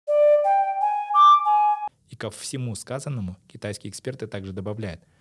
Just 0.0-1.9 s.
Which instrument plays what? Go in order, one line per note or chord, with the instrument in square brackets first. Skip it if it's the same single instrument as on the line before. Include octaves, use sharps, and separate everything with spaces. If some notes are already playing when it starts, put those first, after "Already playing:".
[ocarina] D5
G5
G#5
D6
G#5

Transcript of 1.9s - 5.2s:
И ко всему сказанному китайские эксперты также добавляют